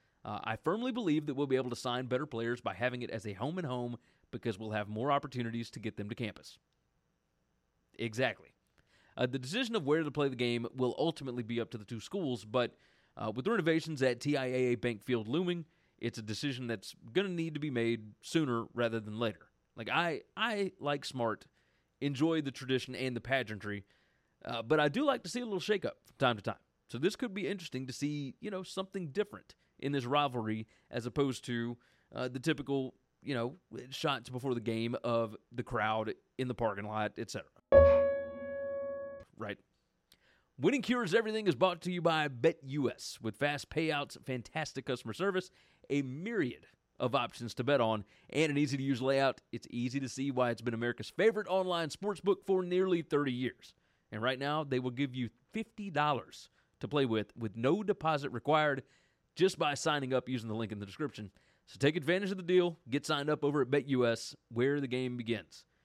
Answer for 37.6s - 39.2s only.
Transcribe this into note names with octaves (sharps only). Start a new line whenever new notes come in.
C#5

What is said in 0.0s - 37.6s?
Uh, I firmly believe that we'll be able to sign better players by having it as a home and home because we'll have more opportunities to get them to campus. Exactly. Uh, the decision of where to play the game will ultimately be up to the two schools, but uh, with renovations at TIAA Bank Field looming, it's a decision that's going to need to be made sooner rather than later. Like I, I like Smart, enjoy the tradition and the pageantry, uh, but I do like to see a little shakeup from time to time. So this could be interesting to see, you know, something different in this rivalry as opposed to uh, the typical, you know, shots before the game of the crowd in the parking lot, etc.